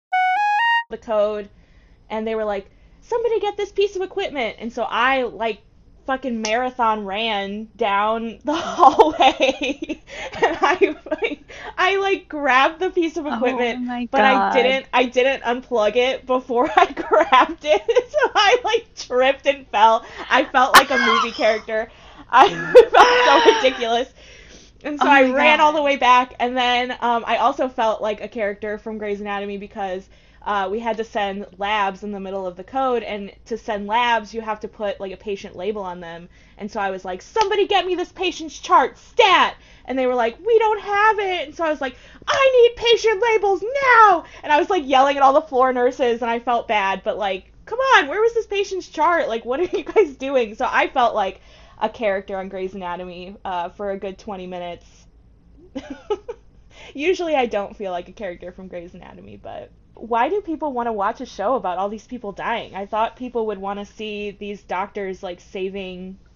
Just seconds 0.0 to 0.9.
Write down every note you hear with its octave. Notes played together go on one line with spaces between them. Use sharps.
F#5
G#5
A#5